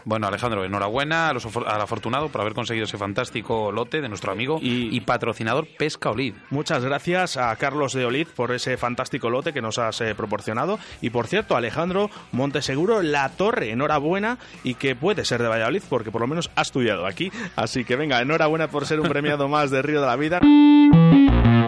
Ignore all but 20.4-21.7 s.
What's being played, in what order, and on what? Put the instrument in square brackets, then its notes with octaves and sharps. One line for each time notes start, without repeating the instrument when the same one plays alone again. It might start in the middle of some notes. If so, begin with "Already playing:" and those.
[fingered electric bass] D4
E3
C#4
A#1
A#2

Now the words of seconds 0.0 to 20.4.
Bueno, Alejandro, enhorabuena a los al afortunado por haber conseguido ese fantástico lote de nuestro amigo y, patrocinador Pesca Olid. Muchas gracias a Carlos de Olid por ese fantástico lote que nos has eh, proporcionado. Y por cierto, Alejandro Monteseguro La Torre, enhorabuena y que puede ser de Valladolid porque por lo menos ha estudiado aquí. Así que venga, enhorabuena por ser un premiado más de Río de la Vida.